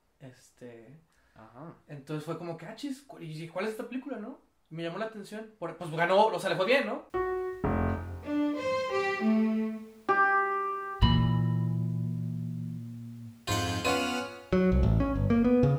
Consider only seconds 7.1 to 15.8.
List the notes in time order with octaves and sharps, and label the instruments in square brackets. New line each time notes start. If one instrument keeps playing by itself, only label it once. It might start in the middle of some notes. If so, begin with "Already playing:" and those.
[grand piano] F#4
F1
[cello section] D4
C5
G4
A3
[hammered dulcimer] G4
[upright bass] A#2 [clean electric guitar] E3 B5
[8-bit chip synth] F2 G#2 G6 [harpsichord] F4 F#5
[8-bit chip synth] B3 F#5 F6 [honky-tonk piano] C#4 D#7 [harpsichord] F4
[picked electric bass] F#3
C2
A1
C#4
G1
A#3
B3
C#3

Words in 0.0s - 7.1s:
Este... Ajá. Entonces fue como que, ah, chis, ¿cu- ¿y cuál es esta película, no? Me llamó la atención. Por- pues ganó, o sea, le fue bien, ¿no?